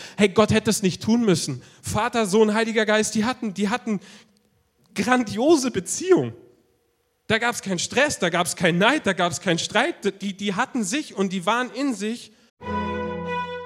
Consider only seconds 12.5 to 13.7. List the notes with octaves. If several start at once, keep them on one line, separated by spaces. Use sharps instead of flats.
F2 F3 G#3 B4
B4